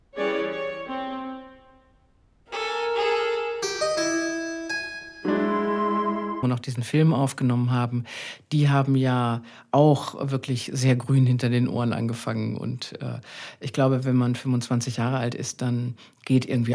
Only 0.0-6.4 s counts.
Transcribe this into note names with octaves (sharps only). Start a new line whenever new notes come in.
E3 G3 C#4 G#4 C#5 D5
C#5
C4
A4 A#4 G#5
G#4 A4
G4
D#5
E4
G#5
F#3 G#3 D4 E4 C6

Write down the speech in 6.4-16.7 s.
und auch diesen Film aufgenommen haben, die haben ja auch wirklich sehr grün hinter den Ohren angefangen und äh, ich glaube, wenn man 25 Jahre alt ist, dann geht irgendwie